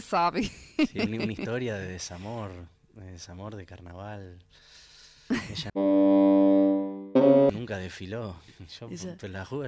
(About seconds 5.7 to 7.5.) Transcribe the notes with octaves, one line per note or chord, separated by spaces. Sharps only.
G2
C3
C#3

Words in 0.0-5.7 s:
sabe. Sí, una, historia de desamor, de desamor de carnaval. Ella